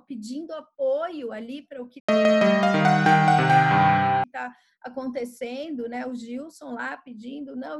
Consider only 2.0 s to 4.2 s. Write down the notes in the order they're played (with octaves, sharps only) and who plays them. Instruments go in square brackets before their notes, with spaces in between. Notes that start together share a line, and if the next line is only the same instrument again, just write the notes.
[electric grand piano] A3 D#5
D#5
G3 D#5
F5
D#3
F#5
D#3 G5
F#5
C3
G5
G2